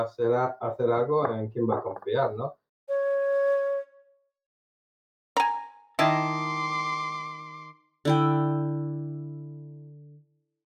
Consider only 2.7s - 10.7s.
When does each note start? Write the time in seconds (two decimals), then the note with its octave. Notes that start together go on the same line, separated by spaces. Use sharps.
2.88 C#5
5.37 G#5 A#5
5.99 D#3 E4 D#5 A5 C6 D6
8.05 D3 E4 G5